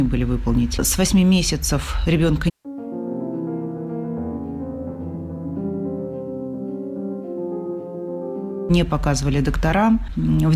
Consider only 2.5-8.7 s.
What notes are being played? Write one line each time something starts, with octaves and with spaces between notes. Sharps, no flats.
C#4
A#3
F3
C3
E4
E3
A#3
A#3
E3
A#3
E3
E2
C#3
C#3
C4
E2
F2
E3
F2
E3
C#3
G3
C#3
C4
C3
C4
C3
C4
G3
C#4
C#4
G3
C4
F4
F3
G#4
F3
F3
F3
C4
G4
G3
G4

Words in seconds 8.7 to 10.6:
не показывали докторам. В